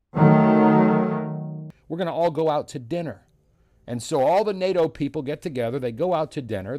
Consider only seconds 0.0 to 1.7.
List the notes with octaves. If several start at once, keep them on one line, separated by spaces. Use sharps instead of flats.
D#3 F#3 A3